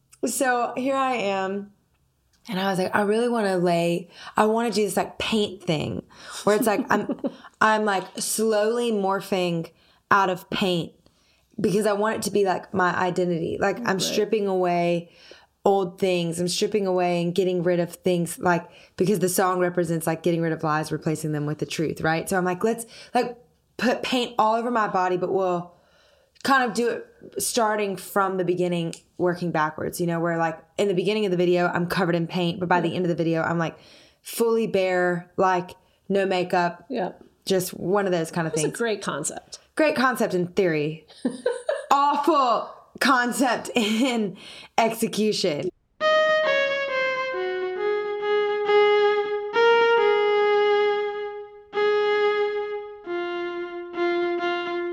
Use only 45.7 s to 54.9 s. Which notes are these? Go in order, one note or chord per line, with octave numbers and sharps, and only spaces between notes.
D#5
C#5
C5
F#4
G#4
G#4
G#4
A#4
G#4
G#4
F4
F4
F4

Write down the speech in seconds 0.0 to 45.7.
so here I am. And I was like, I really want to lay, I want to do this like paint thing where it's like, I'm, I'm like slowly morphing out of paint because I want it to be like my identity. Like I'm stripping away old things. I'm stripping away and getting rid of things like, because the song represents like getting rid of lies, replacing them with the truth. Right. So I'm like, let's like put paint all over my body, but we'll, kind of do it starting from the beginning, working backwards, you know, where like in the beginning of the video, I'm covered in paint, but by the end of the video, I'm like fully bare, like no makeup, Yeah. Just one of those kind of It's a things. great concept. Great concept in theory, awful concept in execution.